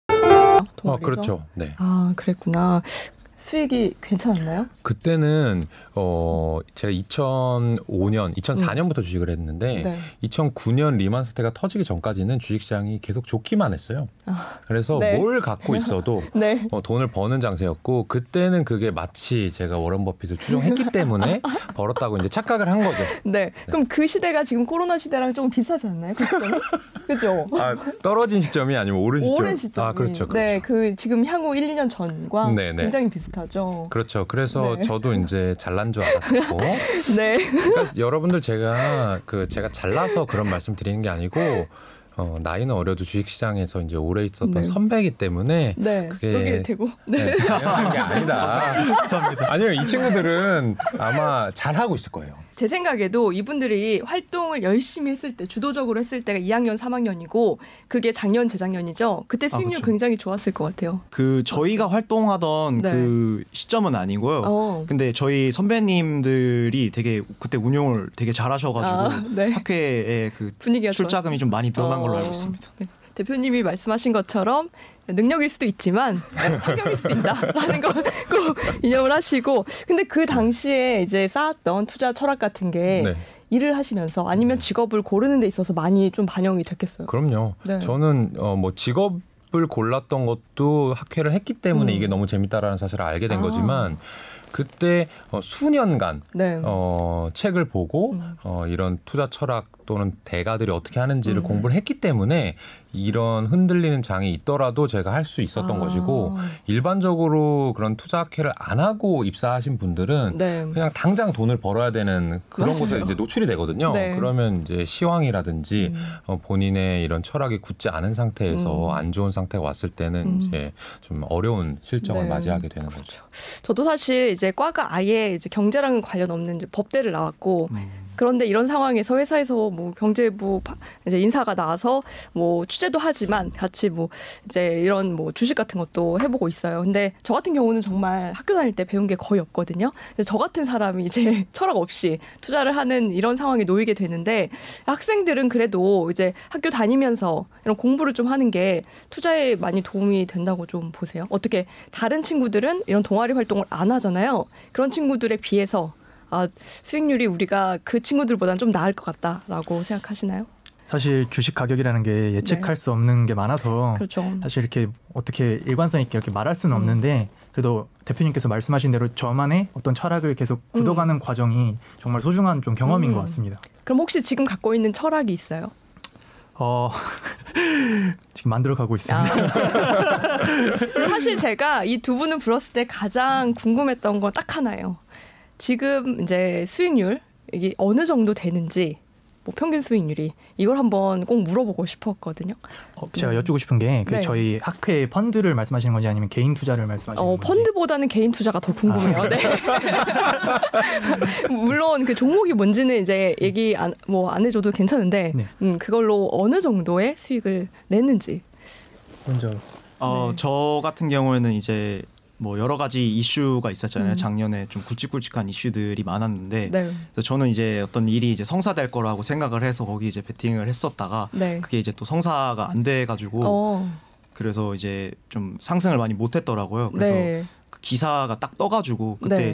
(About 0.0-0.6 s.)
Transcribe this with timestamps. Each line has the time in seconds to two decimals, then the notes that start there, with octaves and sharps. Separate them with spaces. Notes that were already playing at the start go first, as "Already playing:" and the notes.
0.09 A4
0.23 F4
0.30 G4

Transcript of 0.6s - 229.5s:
어, 동아리에서? 그렇죠. 네. 아, 그랬구나. 수익이 괜찮았나요? 그때는 어 제가 2005년, 2004년부터 주식을 했는데 네. 2009년 리만 사태가 터지기 전까지는 주식 시장이 계속 좋기만 했어요. 아, 그래서 네. 뭘 갖고 있어도 네. 어, 돈을 버는 장세였고 그때는 그게 마치 제가 워런 버핏을 추종했기 때문에 벌었다고 이제 착각을 한 거죠. 네. 그럼 그 시대가 지금 코로나 시대랑 조금 비슷하지 않나요? 그? 그죠? 아, 떨어진 시점이 아니면 오른 시점. 오랜 시점. 아, 그렇죠. 그렇죠. 네, 그 지금 향후 1, 2년 전과 네, 네. 굉장히 비슷 하죠. 그렇죠. 그래서 네. 저도 이제 잘난 줄 알았었고. 네. 그러니까 여러분들 제가 그 제가 잘나서 그런 말씀 드리는 게 아니고 어, 나이는 어려도 주식 시장에서 이제 오래 있었던 네. 선배이기 때문에 네. 그게 되고. 네. 네, 당연한 게 아니다. 아니요, 이 친구들은 아마 잘 하고 있을 거예요. 제 생각에도 이분들이 활동을 열심히 했을 때, 주도적으로 했을 때가 2학년, 3학년이고, 그게 작년, 재작년이죠. 그때 수익률 그렇죠. 굉장히 좋았을 것 같아요. 그 저희가 활동하던 네. 그 시점은 아니고요. 어. 근데 저희 선배님들이 되게 그때 운용을 되게 잘하셔가지고 아, 네. 학회에 그 분위기가 출자금이 좀 많이 늘어난 걸로 어, 알고 있습니다. 네. 대표님이 말씀하신 것처럼 능력일 수도 있지만 환경일 수도 있다라는 거꼭 인정을 하시고 근데 그 당시에 이제 쌓았던 투자 철학 같은 게 네. 일을 하시면서 아니면 직업을 고르는 데 있어서 많이 좀 반영이 됐겠어요. 그럼요. 네. 저는 어, 뭐 직업 을 골랐던 것도 학회를 했기 때문에 음. 이게 너무 재밌다라는 사실을 알게 된 아. 거지만 그때 어, 수년간 네. 어, 책을 보고 음. 어, 이런 투자 철학 또는 대가들이 어떻게 하는지를 음. 공부를 했기 때문에 이런 흔들리는 장이 있더라도 제가 할 수 있었던 아. 것이고 일반적으로 그런 투자 학회를 안 하고 입사하신 분들은 네. 그냥 당장 돈을 벌어야 되는 그런 맞아요. 곳에 이제 노출이 되거든요. 네. 그러면 이제 시황이라든지 음. 어, 본인의 이런 철학이 굳지 않은 상태에서 음. 안 좋은 상태가 왔을 때는 음. 이제 좀 어려운 실정을 네. 맞이하게 되는 거죠. 저도 사실 이제 과가 아예 이제 경제랑 관련 없는 법대를 나왔고 그런데 이런 상황에서 회사에서 뭐 경제부 파- 이제 인사가 나와서 뭐 취재도 하지만 같이 뭐 이제 이런 뭐 주식 같은 것도 해보고 있어요. 근데 저 같은 경우는 정말 학교 다닐 때 배운 게 거의 없거든요. 저 같은 사람이 이제 철학 없이 투자를 하는 이런 상황에 놓이게 되는데 학생들은 그래도 이제 학교 다니면서 이런 공부를 좀 하는 게 투자에 많이 도움이 된다고 좀 보세요. 어떻게 다른 친구들은 이런 동아리 활동을 안 하잖아요. 그런 친구들에 비해서 아, 수익률이 우리가 그 친구들보다는 좀 나을 것 같다라고 생각하시나요? 사실 주식 가격이라는 게 예측할 수 없는 게 많아서 그렇죠. 사실 이렇게 어떻게 일관성 있게 이렇게 말할 수는 음. 없는데 그래도 대표님께서 말씀하신 대로 저만의 어떤 철학을 계속 굳어가는 과정이 정말 소중한 좀 경험인 음. 것 같습니다. 그럼 혹시 지금 갖고 있는 철학이 있어요? 어 지금 만들어 가고 있습니다. 아. 사실 제가 이 두 분을 불렀을 때 가장 궁금했던 건 딱 하나예요. 지금 이제 수익률 이게 어느 정도 되는지 뭐 평균 수익률이 이걸 한번 꼭 물어보고 싶었거든요. 어, 제가 여쭈고 싶은 게 그 네. 저희 학회 펀드를 말씀하시는 건지 아니면 개인 투자를 말씀하시는 어, 건지. 펀드보다는 개인 투자가 더 궁금해요. 네. 물론 그 종목이 뭔지는 이제 얘기 안, 뭐 안 해줘도 괜찮은데, 네. 음, 그걸로 어느 정도의 수익을 냈는지. 먼저 어, 네. 저 같은 경우에는 이제 뭐 여러 가지 이슈가 있었잖아요. 음. 작년에 좀 굵직굵직한 이슈들이 많았는데 네. 그래서 저는 이제 어떤 일이 이제 성사될 거라고 생각을 해서 거기 이제 베팅을 했었다가 네. 그게 이제 또 성사가 안 돼 가지고 어, 그래서 이제 좀 상승을 많이 못 했더라고요. 그래서 네. 그 기사가 딱 떠가지고 그때 네.